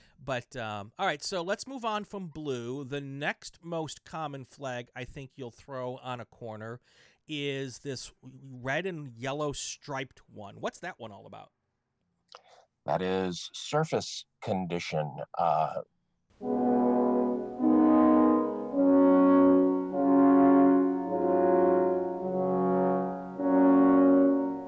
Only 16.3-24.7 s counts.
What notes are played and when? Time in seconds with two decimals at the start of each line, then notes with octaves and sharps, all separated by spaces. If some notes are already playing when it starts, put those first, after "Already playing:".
16.41 C#2 B2 G#3 B3
17.58 C#3 G#3 B3 D#4 A#4
18.74 B2 F#3 C#4
19.89 C#3 F#3 C#4 F4
21.05 G#2 F#3 C#4 F4
22.21 C#2 C#3 F#3
23.37 A#2 F#3 C#4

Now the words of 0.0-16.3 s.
But um, all right, so let's move on from blue. The next most common flag I think you'll throw on a corner is this red and yellow striped one. What's that one all about? That is surface condition, uh,